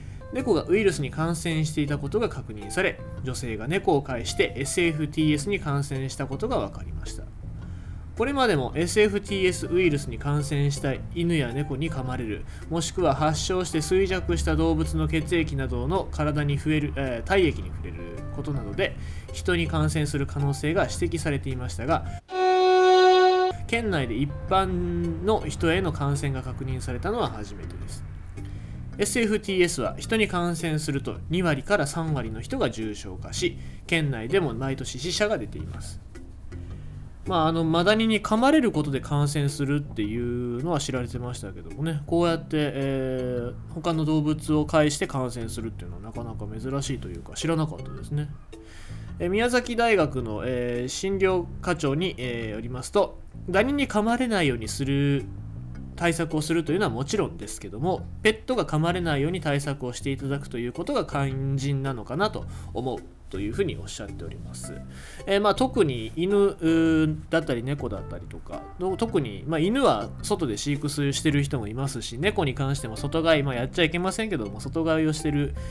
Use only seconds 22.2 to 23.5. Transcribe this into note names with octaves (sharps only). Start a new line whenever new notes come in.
F#4